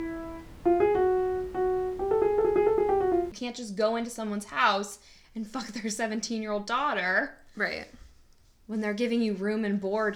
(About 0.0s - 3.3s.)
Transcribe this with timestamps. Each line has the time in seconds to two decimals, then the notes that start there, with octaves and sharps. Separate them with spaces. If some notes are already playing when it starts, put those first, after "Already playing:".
Already playing: E4
0.65 F4
0.80 G#4
0.95 F#4
1.54 F#4
1.99 G4
2.11 A4
2.22 G#4
2.38 A4
2.44 G#4
2.56 G#4
2.66 A4
2.78 G#4
2.89 G4
3.00 F#4
3.12 F4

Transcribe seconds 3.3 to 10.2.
can't just go into someone's house and fuck their 17 year old daughter Right. when they're giving you room and board